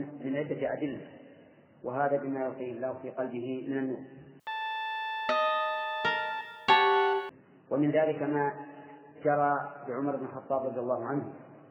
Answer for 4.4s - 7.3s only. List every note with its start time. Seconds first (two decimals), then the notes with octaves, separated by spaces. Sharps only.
4.47 A5
5.29 D#5
6.05 A#4
6.68 G4 C#5 F#5 A5